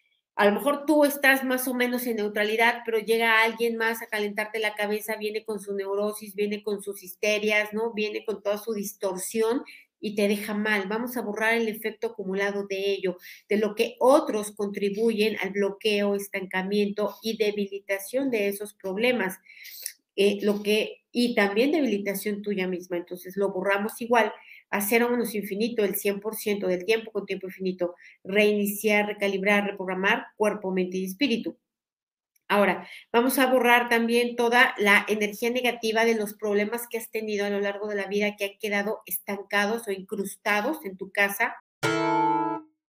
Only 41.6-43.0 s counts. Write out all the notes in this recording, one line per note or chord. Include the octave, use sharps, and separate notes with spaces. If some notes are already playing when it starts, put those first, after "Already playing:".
D#3 E4 A4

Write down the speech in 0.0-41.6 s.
A lo mejor tú estás más o menos en neutralidad, pero llega alguien más a calentarte la cabeza, viene con su neurosis, viene con sus histerias, ¿no? Viene con toda su distorsión y te deja mal. Vamos a borrar el efecto acumulado de ello, de lo que otros contribuyen al bloqueo, estancamiento y debilitación de esos problemas. Eh, lo que, y también debilitación tuya misma. Entonces lo borramos igual a cero menos infinito, el 100% del tiempo con tiempo infinito. Reiniciar, recalibrar, reprogramar cuerpo, mente y espíritu. Ahora, vamos a borrar también toda la energía negativa de los problemas que has tenido a lo largo de la vida que han quedado estancados o incrustados en tu casa